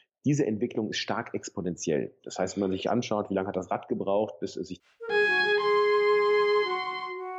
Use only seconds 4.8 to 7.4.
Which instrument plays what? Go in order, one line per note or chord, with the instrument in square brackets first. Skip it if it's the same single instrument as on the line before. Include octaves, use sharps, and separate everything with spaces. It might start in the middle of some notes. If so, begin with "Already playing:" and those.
[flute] A#4
[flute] G#4 [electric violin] G#5
[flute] F#4
G#4
[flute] G#4 [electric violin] C6
[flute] F#4
F#4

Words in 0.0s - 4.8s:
Diese Entwicklung ist stark exponentiell. Das heißt, wenn man sich anschaut, wie lange hat das Rad gebraucht, bis es sich